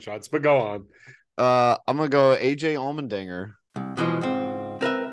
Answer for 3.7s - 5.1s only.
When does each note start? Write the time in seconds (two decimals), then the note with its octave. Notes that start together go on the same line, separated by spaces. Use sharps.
3.76 C2
3.97 B2 E3 F3 G#3
4.21 C#2 G#2 C4
4.81 C4 A#4 B4 E5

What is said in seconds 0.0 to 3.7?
shots. But go on. Uh, I'm gonna go AJ Allmendinger.